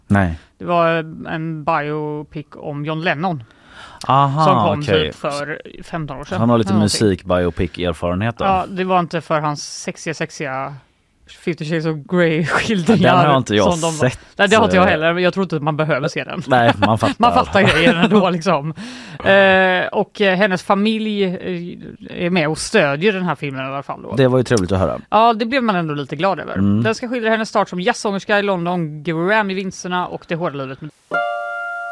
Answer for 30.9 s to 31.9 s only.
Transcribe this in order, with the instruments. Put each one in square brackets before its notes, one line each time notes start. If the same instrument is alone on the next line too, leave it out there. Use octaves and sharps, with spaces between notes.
[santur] D5 F5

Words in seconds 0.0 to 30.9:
Nej. Det var en biopic om John Lennon Aha, som kom okej. typ för 15 år sedan. Han har lite musik biopic erfarenhet då. Ja, det var inte för hans sexiga, sexiga 50 shades of Grey skildringar. Den har inte jag de sett. Nej, det har inte jag heller, men jag tror inte att man behöver se den. Nej, man fattar. Man fattar grejen ändå liksom. Eh, och eh, hennes familj eh, är med och stödjer den här filmen i alla fall. Då. Det var ju trevligt att höra. Ja, det blev man ändå lite glad över. Mm. Den ska skildra hennes start som jazzsångerska i London, Grammy-vinsterna och det hårda livet med